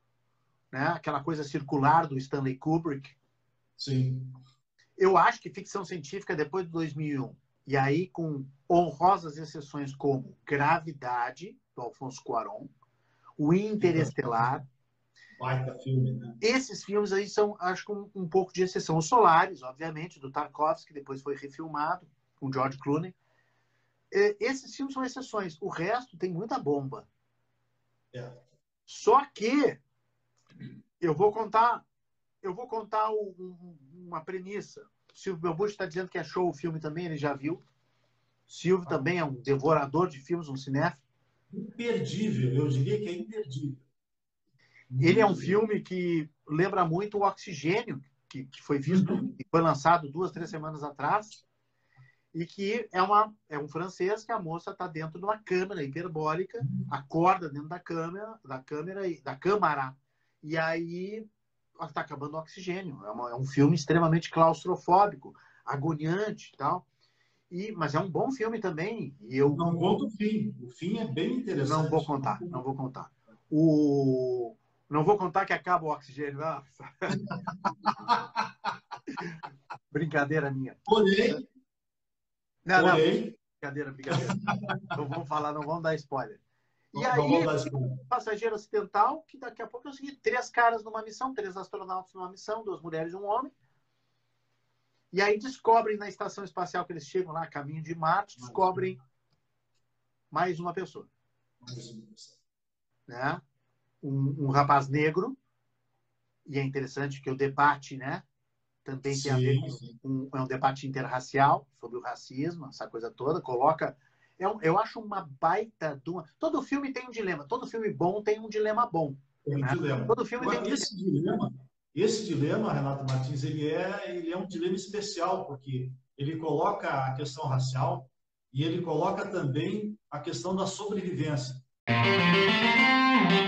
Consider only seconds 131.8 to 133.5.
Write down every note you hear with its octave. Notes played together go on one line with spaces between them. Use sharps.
A#2
G3
F3
G3
A3
A#3
C4
F3
G3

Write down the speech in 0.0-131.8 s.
Né? Aquela coisa circular do Stanley Kubrick. Sim. Eu acho que ficção científica depois do 2001, e aí com honrosas exceções como Gravidade, do Alfonso Cuarón, O Interestelar. Baita filme, né? Esses filmes aí são, acho que um, um pouco de exceção. Os Solares, obviamente, do Tarkovsky, que depois foi refilmado, com George Clooney. Esses filmes são exceções. O resto tem muita bomba. É. Só que eu vou contar, eu vou contar um, uma premissa. Silvio Belbucci está dizendo que achou o filme também, ele já viu. Silvio ah. também é um devorador de filmes, um cinéfilo. Imperdível, eu diria que é imperdível. Ele é um filme que lembra muito o Oxigênio, que, que foi visto uhum. e foi lançado duas, três semanas atrás e que é, uma, é um francês que a moça está dentro de uma câmera hiperbólica, acorda dentro da câmera, da câmera e da câmara, e aí está acabando o oxigênio. É, uma, é, um filme extremamente claustrofóbico, agoniante e tal. E, mas é um bom filme também. E eu não conta o fim. O fim é bem interessante. Não vou contar, não vou contar. O não vou contar que acaba o oxigênio. Brincadeira minha. Porém, não, não, brincadeira, brincadeira. não vamos falar, não vamos dar spoiler. E não, aí, não passageiro ocidental, que daqui a pouco o seguinte: três caras numa missão, três astronautas numa missão, duas mulheres e um homem. E aí descobrem na estação espacial que eles chegam lá, caminho de Marte, descobrem mais uma pessoa. Mais uma pessoa. Né? Um, um rapaz negro, e é interessante que o debate, né? também sim, tem a ver com um, é um debate interracial sobre o racismo, essa coisa toda, coloca. Eu, eu acho uma baita de uma. Todo filme tem um dilema, todo filme bom tem um dilema bom. Tem um né? dilema. Todo filme Agora, tem um esse dilema. Esse dilema, Renato Martins, ele é, ele é um dilema especial, porque ele coloca a questão racial e ele coloca também a questão da sobrevivência.